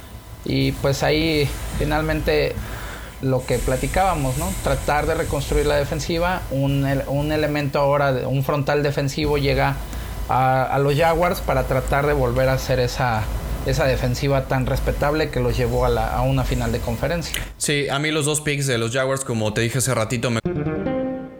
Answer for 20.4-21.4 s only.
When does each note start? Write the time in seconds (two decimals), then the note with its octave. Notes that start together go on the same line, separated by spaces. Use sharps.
20.45 F3
20.56 D3
20.66 D#3
20.76 G3
20.86 C4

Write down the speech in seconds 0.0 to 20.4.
Y pues ahí finalmente lo que platicábamos, ¿no? Tratar de reconstruir la defensiva. Un, un elemento ahora, un frontal defensivo llega a, a los Jaguars para tratar de volver a hacer esa esa defensiva tan respetable que los llevó a, una final de conferencia. Sí, a mí los dos picks de los Jaguars, como te dije hace ratito, me